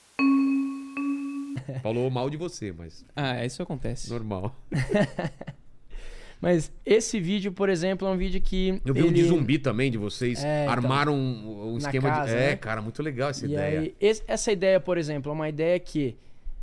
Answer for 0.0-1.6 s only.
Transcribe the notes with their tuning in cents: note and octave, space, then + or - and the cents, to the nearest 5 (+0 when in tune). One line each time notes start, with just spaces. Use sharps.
C#4 -30
C#4 +20